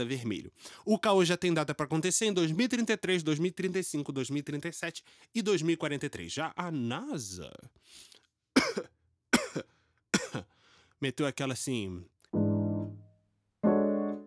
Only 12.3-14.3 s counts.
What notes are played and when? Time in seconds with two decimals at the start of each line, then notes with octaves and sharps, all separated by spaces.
12.33 G#2 E3 G#3 D4
13.63 G#3 D4 F#4 A4 C#5